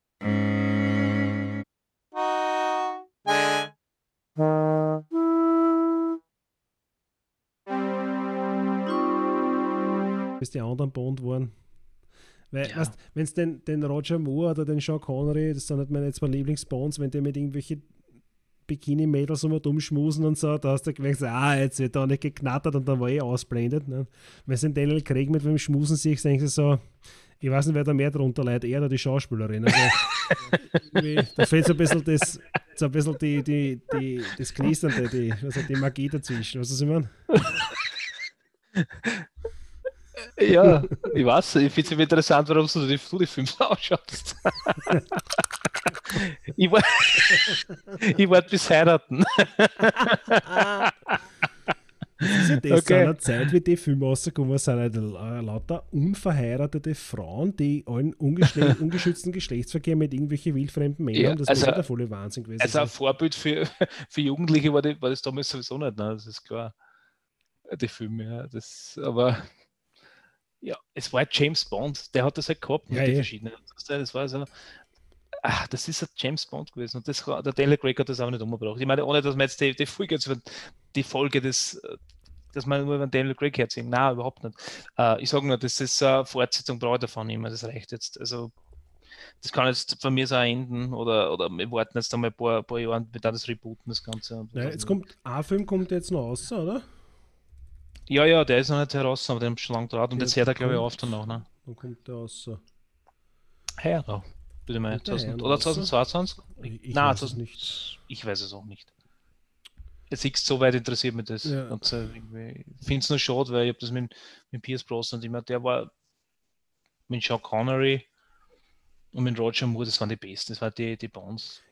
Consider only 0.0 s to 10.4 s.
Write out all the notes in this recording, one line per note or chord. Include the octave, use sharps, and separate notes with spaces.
G#2 C#4
D#4 F#4
D3 G#3 G#5
D#3
E4
G3 C4
D#4 F4 C#6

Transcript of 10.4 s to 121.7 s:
es die anderen Bond waren. Weil, Ja. wenn es den, den Roger Moore oder den Sean Connery, das sind halt meine zwei Lieblingsbonds, wenn die mit irgendwelche Bikini-Mädels um und umschmusen und so, da hast du gemerkt, so, ah, jetzt wird da nicht geknattert und dann war eh ausblendet. Ne? Wenn du den Daniel Craig mit dem Schmusen siehst, denkst du so, ich weiß nicht, wer da mehr drunter leidet, er oder die Schauspielerin. Also, da fehlt so ein bisschen das, so ein bisschen die, die, die, das Knisternde, die, also die Magie dazwischen. Weißt du, was ich meine? Ja, ich weiß, ich finde es interessant, warum du die, du die Filme ausschaust. ich warte bis heiraten. Das ist ja das, Okay. einer Zeit, wie die Filme rausgekommen sind, halt la- lauter unverheiratete Frauen, die allen ungeschützten Geschlechtsverkehr mit irgendwelchen wildfremden Männern Ja, haben. Das also- muss ja der volle Wahnsinn gewesen Also ein. Vorbild für, für Jugendliche war, die, war das damals sowieso nicht, ne? das ist klar. Die Filme, ja. Das, aber ja, es war James Bond, der hat das halt gehabt mit Ja, den verschiedenen. Das war so, ach, das ist ein James Bond gewesen und das, der Daniel Craig hat das auch nicht umgebracht. Ich meine, ohne dass man jetzt die, die Folge, jetzt, die Folge des, dass man nur über den Daniel Craig herziehen. Nein, überhaupt nicht. Äh, ich sage nur, das ist eine Fortsetzung, brauche ich davon mehr, das reicht jetzt. Also das kann jetzt von mir so enden oder, oder wir warten jetzt einmal ein paar, paar Jahre und dann das rebooten, das Ganze. Ja, jetzt kommt, ein Film kommt jetzt noch raus, oder? ja, ja, der ist noch nicht heraus, aber der ist schon lange draht und jetzt hört er, glaube ich, auf danach. Ne? Dann kommt der raus. Ja, würde ich mal. Kommt der 2000, heuer oder raus? 2022? Ich- ich Nein, weiß es 2000 nicht. Ich weiß es auch nicht. Jetzt so weit interessiert mich das. Ja. Und, äh, ich finde es nur schade, weil ich habe das mit, mit Pierce Brosnan immer, der war mit Sean Connery Und mit Roger Moore, das waren die besten, das waren die, die Bonds.